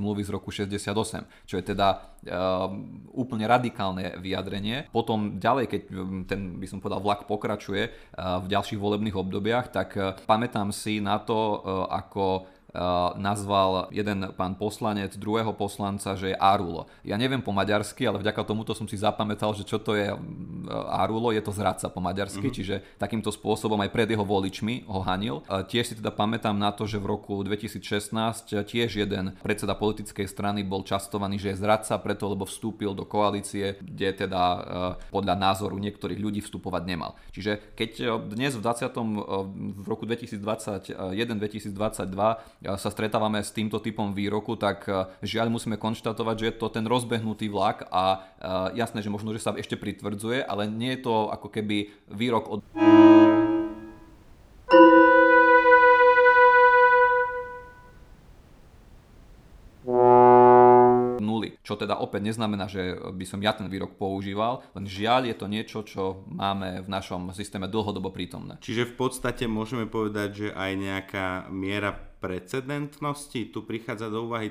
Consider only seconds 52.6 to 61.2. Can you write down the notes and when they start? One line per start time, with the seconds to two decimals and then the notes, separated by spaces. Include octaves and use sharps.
52.76 A2 D#4 E4 G#5
54.71 E4 B4 C5 B5
59.86 B2